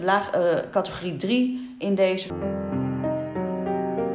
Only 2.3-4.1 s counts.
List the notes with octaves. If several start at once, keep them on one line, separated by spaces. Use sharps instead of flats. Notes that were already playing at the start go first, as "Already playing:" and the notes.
Already playing: F2 D#3
G3
C3
D#4
F#3
G4
A#3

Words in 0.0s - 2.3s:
laag, uh, categorie 3 in deze